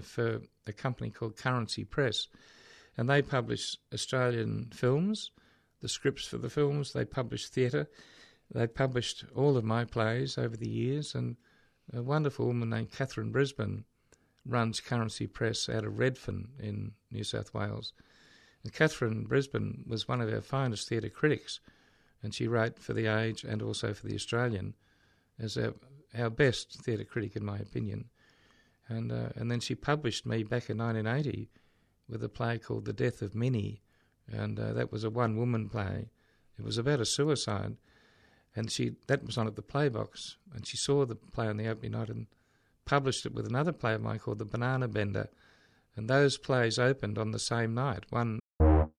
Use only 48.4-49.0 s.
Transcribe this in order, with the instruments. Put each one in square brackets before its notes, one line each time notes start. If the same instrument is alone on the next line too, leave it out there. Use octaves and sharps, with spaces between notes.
[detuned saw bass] D#2